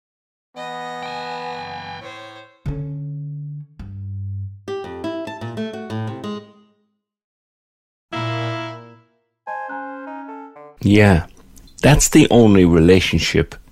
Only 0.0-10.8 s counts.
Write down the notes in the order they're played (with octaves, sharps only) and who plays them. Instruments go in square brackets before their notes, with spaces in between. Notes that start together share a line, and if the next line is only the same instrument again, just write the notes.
[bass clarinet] E3 [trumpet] B3 [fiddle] D#5
[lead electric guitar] G5 G#5
[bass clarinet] A2 [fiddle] C5 C#5
[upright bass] D3 C#4
G2
[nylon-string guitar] G4
F2
E4
A5
A#2
A3
F#4
A2
C3
G#3
[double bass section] A#2 [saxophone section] A#3 E4
[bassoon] C5 [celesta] D#5 A5 [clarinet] G#5
[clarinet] C#4 [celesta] G#5 A#5 F#6
[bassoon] D#4
A4
D3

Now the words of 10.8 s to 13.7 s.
Yeah. That's the only relationship